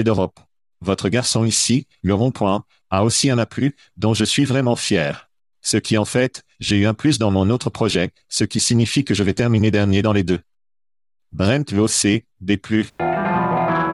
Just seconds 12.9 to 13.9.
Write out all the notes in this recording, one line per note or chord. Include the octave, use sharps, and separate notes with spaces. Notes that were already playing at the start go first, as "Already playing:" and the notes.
E2 F4
G3 F#4
F3 F4
B2
E2
F4
E3 F#3 E4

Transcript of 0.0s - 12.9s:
est d'Europe. Votre garçon ici, le rond-point, a aussi un plus, dont je suis vraiment fier. Ce qui en fait, j'ai eu un plus dans mon autre projet, ce qui signifie que je vais terminer dernier dans les deux. Brent VOC, B+.